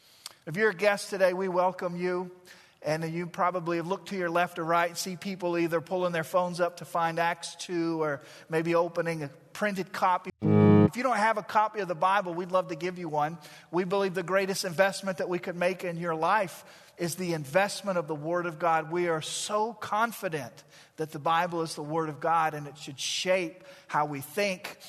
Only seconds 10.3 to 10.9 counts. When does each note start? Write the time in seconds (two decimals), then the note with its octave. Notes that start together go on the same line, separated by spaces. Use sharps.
10.44 G#2 D#3
10.63 F3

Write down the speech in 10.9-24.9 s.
If you don't have a copy of the Bible, we'd love to give you one. We believe the greatest investment that we could make in your life is the investment of the Word of God. We are so confident that the Bible is the Word of God and it should shape how we think